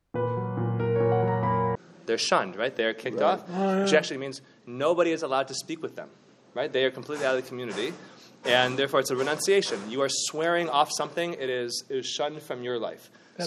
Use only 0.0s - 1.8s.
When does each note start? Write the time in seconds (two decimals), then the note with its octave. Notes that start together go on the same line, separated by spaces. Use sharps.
0.14 A#2 B4
0.37 F#3
0.57 A#2
0.80 A#2 A#4
0.96 A#2 C#5
1.12 F#5
1.22 F#3
1.28 A#5
1.43 A#3 B5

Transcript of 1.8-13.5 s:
they're shunned, right? They're kicked off, which actually means nobody is allowed to speak with them, right? They are completely out of the community, and therefore it's a renunciation. You are swearing off something; it is it is shunned from your life. That